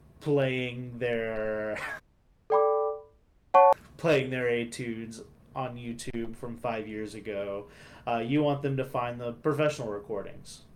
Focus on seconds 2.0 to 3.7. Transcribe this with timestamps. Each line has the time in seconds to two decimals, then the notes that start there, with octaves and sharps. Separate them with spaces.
2.50 A4 D5 G5 B5 D6
3.54 C#5 F#5 A5 C#6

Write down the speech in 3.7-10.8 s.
playing their etudes on YouTube from five years ago. Uh, you want them to find the professional recordings.